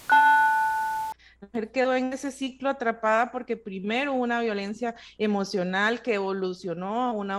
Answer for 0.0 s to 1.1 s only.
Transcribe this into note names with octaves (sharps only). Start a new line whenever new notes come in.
A5 F#6